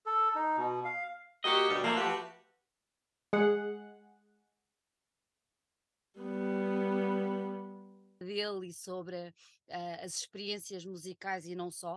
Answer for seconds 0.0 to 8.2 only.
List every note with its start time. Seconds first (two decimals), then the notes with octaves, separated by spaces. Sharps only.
0.06 A4
0.35 D#4
0.57 B2
0.85 F5
1.44 A#3 F#4 G4 D#5
1.68 D2 B2 G3
1.84 F3 A3 A#3
1.97 F#4 G4 B4
3.33 G#3 G#4 F#5
6.20 G3 B3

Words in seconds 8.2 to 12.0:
dele e sobre uh, as experiências musicais e não só.